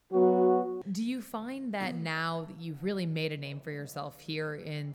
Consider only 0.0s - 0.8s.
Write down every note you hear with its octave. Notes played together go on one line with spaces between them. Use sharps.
F#3 B3 F#4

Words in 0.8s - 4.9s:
Do you find that now that you've really made a name for yourself here in